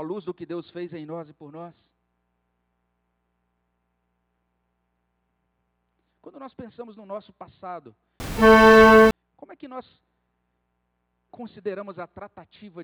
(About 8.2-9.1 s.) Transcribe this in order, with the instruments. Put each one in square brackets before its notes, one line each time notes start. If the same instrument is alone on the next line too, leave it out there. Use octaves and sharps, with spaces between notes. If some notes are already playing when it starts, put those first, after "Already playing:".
[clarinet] A3 [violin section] A4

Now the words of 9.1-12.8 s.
como é que nós consideramos a tratativa